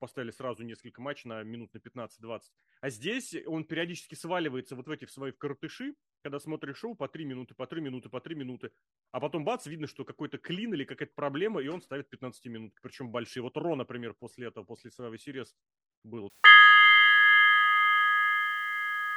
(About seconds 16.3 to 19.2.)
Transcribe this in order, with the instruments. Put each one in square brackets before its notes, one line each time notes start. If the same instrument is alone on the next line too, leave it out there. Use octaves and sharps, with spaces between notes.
[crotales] D#6 G#6 A6 B6 C7 G7